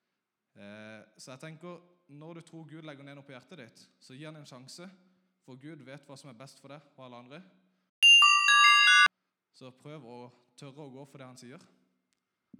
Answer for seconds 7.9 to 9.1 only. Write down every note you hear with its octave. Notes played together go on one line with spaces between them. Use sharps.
F7
D6
G#6
C7
F#6